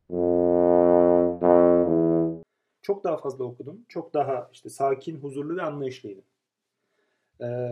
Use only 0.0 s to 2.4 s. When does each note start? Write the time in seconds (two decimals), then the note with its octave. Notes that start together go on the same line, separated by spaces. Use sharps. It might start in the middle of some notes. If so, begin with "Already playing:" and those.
0.12 F2
1.42 F2
1.86 E2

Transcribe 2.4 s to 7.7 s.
Çok daha fazla okudum. Çok daha işte sakin, huzurlu ve anlayışlıydım. Ee,